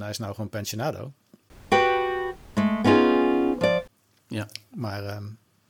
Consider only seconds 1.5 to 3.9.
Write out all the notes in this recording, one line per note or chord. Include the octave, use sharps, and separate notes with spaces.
F#4 G4 B4 G5
G#3 A3
B3 C#4 D#4 F4 G#4
F3 D5